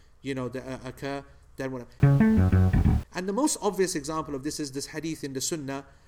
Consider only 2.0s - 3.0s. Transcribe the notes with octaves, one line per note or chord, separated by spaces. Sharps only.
C#3
A3
F#2
F#2
E1
D1